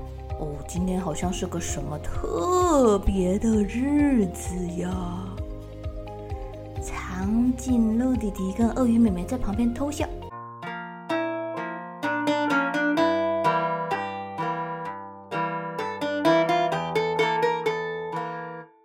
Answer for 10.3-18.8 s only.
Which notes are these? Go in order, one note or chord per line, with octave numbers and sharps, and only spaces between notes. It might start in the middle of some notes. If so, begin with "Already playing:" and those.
Already playing: A#2
F3 A#3
A#2 E4
F3 A#3
A#2 D4
D4
F3 A#3 C#4
D4
G2 E4
E3 G3 A#3
G2 G4
E3 G3 A#3
G2
E3 G3 A#3
G2 A4
D4
E3 G3 A#3 E4
F4
E2 G4
A4
E3 A#3 A4
A#4
E2 A4
E3 A#3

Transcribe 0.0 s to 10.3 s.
哦，今天好像是个什么特别的日子呀。”长颈鹿弟弟跟鳄鱼妹妹在旁边偷笑，